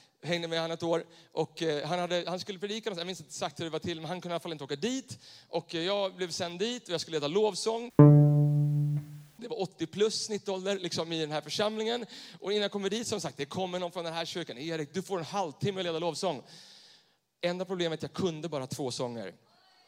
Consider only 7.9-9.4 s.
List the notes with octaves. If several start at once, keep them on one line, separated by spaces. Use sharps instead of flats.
D3